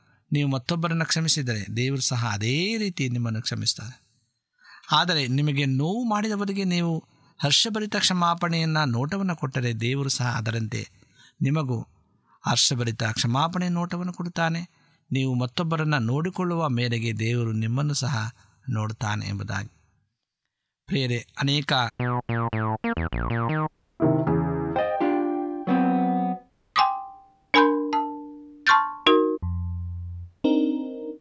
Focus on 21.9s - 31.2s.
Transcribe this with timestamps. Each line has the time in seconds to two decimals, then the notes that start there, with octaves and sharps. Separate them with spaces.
22.00 B2
22.29 A#2
22.53 A2
22.84 A#3
22.97 E2
23.13 A#1
23.30 A#2
23.49 D#3
24.00 C3 D#3 E4
24.27 E2 C#3
24.76 C5 D#5 G5
25.01 D4 F4 G4
25.67 F#3 B3 C4
26.76 G5 G#5 C6 D6 D#6
27.54 D4 A#4 G#5 B5 C6 G6
27.93 A5
28.67 A5 C6 C#6 F6 G6 A6
29.06 D#4 F#4 A#4
29.42 F2
30.44 C4 D4 D#4 A#4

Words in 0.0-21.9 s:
ನೀವು ಮತ್ತೊಬ್ಬರನ್ನು ಕ್ಷಮಿಸಿದರೆ ದೇವರು ಸಹ ಅದೇ ರೀತಿ ನಿಮ್ಮನ್ನು ಕ್ಷಮಿಸ್ತಾರೆ ಆದರೆ ನಿಮಗೆ ನೋವು ಮಾಡಿದವರಿಗೆ ನೀವು ಹರ್ಷಭರಿತ ಕ್ಷಮಾಪಣೆಯನ್ನು ನೋಟವನ್ನು ಕೊಟ್ಟರೆ ದೇವರು ಸಹ ಅದರಂತೆ ನಿಮಗೂ ಹರ್ಷಭರಿತ ಕ್ಷಮಾಪಣೆ ನೋಟವನ್ನು ಕೊಡುತ್ತಾನೆ. ನೀವು ಮತ್ತೊಬ್ಬರನ್ನು ನೋಡಿಕೊಳ್ಳುವ ಮೇರೆಗೆ ದೇವರು ನಿಮ್ಮನ್ನು ಸಹ ನೋಡ್ತಾನೆ ಎಂಬುದಾಗಿ. ಪ್ರಿಯರೇ, ಅನೇಕ